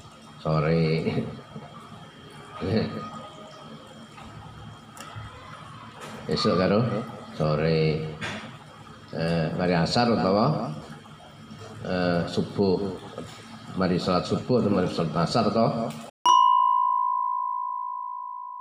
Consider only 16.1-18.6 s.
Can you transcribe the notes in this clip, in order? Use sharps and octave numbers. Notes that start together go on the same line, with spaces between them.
B5 C6